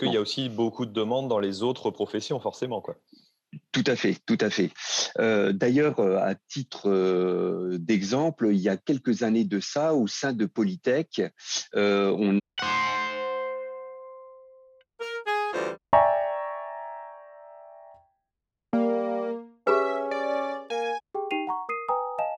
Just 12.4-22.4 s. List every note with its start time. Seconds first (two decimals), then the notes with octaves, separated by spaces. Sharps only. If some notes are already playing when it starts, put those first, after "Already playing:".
12.59 C5 F#5
15.01 A#4
15.27 G#4
15.53 D2 E3 G3 F4 C5
15.93 D5 E5 G5 G#5 A#5 C#6
18.73 G3 A#3
19.67 C#4 G4 G#4 B4 E5
20.11 D5
20.70 A#3 G#5
21.15 G4 G#4 G5
21.31 D#4 G4 G5 C7 D#7 F7
21.47 F#5 A#5 C#6
21.69 A#4 D#6 C7 D#7
21.89 B4 G5 G#5 A#5 D#6
22.18 D#5 F5 G#5 A5 E7